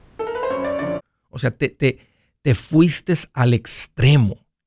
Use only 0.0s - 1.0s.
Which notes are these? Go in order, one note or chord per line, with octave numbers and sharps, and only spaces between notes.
A4
A#4
B4
C5
F#2 C#5
D5
D3 F3 D5